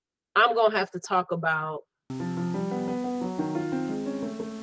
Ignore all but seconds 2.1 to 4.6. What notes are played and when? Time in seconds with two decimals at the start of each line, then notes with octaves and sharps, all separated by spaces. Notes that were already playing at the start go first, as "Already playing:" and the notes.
Already playing: C3
2.20 F3
2.37 F3
2.54 G3
2.71 B3
2.88 B3
3.04 B3
3.21 F#3
3.39 D#3
3.55 F4
3.72 C4
3.89 G#3
4.06 C#4
4.22 A3
4.40 A3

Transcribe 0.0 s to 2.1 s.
I'm to have to talk about